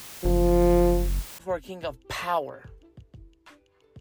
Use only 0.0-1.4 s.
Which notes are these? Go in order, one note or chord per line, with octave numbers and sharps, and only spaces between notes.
F#1 F3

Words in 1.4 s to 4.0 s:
for a king of power.